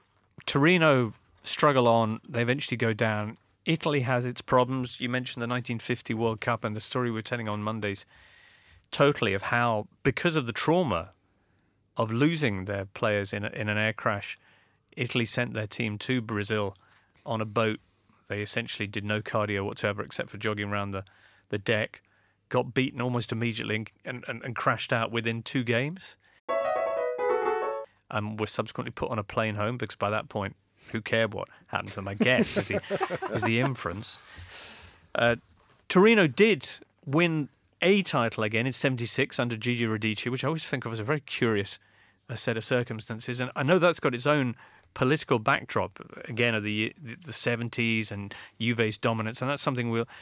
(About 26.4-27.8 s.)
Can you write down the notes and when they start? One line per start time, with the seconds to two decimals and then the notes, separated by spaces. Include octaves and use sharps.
26.49 C#5 E5
26.60 E5
26.64 D#5 F#5
26.75 C#5 E5
26.86 C#5 E5
26.96 B4 D#5
27.18 G#4 B4
27.29 F#4 A4
27.42 G#4
27.45 F#4 A4
27.62 A4 C#5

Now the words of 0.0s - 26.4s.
Torino struggle on. They eventually go down. Italy has its problems. You mentioned the 1950 World Cup and the story we're telling on Mondays. Totally of how, because of the trauma of losing their players in a, in an air crash, Italy sent their team to Brazil on a boat. They essentially did no cardio whatsoever except for jogging around the, the deck. Got beaten almost immediately and, and, and crashed out within two games